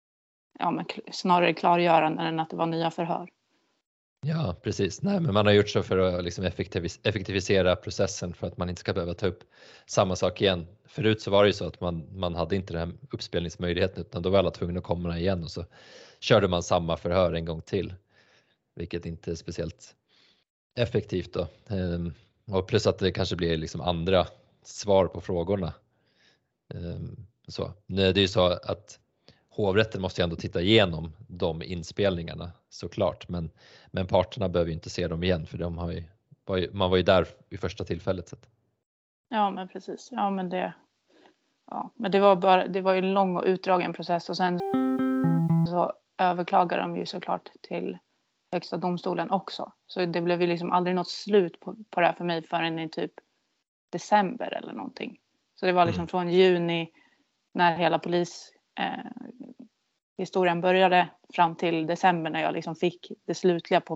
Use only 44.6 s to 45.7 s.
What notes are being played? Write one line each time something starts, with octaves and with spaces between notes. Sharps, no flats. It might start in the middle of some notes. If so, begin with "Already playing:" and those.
Already playing: G4 G5
C4
C4
E3
E3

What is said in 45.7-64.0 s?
så överklagade de ju såklart till Högsta domstolen också. Så det blev ju liksom aldrig något slut på, på det här för mig förrän i typ december eller någonting. Så det var liksom mm. från juni när hela polis eh, började fram till december när jag liksom fick det slutliga på